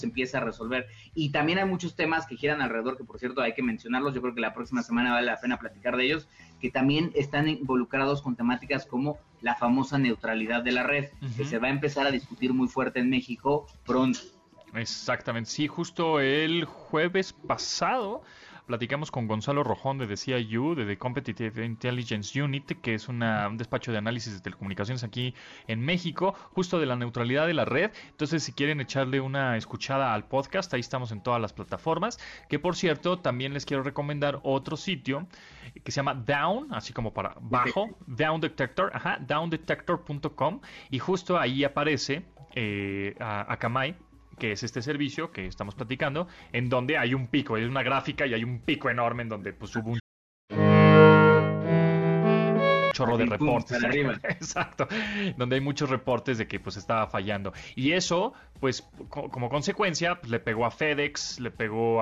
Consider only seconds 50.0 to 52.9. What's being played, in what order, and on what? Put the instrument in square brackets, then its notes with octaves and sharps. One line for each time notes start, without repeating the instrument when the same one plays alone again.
[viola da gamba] G#2 D#3 D#4
[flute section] A#4 F6
[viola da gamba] E3 [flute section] G4
[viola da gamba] A3
C#5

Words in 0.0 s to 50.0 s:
se empieza a resolver. Y también hay muchos temas que giran alrededor, que por cierto hay que mencionarlos, yo creo que la próxima semana vale la pena platicar de ellos, que también están involucrados con temáticas como la famosa neutralidad de la red, que se va a empezar a discutir muy fuerte en México pronto. Exactamente, sí, justo el jueves pasado platicamos con Gonzalo Rojón de CIU, de The Competitive Intelligence Unit, que es un despacho de análisis de telecomunicaciones aquí en México, justo de la neutralidad de la red. Entonces, si quieren echarle una escuchada al podcast, ahí estamos en todas las plataformas. Que por cierto, también les quiero recomendar otro sitio que se llama Down, así como para bajo, Down Detector, ajá, downdetector.com, y justo ahí aparece eh, a Akamai que es este servicio que estamos platicando, en donde hay un pico, es una gráfica y hay un pico enorme en donde pues hubo un